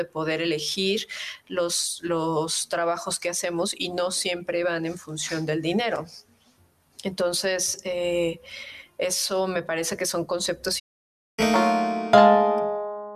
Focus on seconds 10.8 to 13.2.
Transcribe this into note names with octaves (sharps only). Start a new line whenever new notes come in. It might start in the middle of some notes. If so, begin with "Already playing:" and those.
A3 A#3 D#4
F#3 F4
G#3 F5 A5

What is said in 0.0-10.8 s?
poder elegir los, los trabajos que hacemos y no siempre van en función del dinero. Entonces, eh, eso me parece que son conceptos